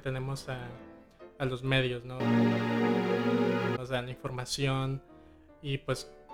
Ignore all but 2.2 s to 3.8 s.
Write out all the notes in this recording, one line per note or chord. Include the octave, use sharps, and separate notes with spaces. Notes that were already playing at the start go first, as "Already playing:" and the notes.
Already playing: A#2 F#3 A#3 D4 G#4 A#4
A#2 F#3 B3